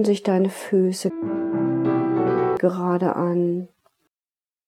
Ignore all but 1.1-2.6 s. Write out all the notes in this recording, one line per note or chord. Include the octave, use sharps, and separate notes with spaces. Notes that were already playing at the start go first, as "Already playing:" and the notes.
Already playing: E4
A2 G3
C3 E3 G3
B2 G3 E4 G4
B2 F#3 F#4 A4
G4 B4
F#4 A4